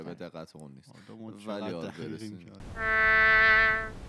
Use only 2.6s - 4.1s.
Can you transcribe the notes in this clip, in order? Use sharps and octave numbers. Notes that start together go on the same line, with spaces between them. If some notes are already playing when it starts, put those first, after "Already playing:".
A3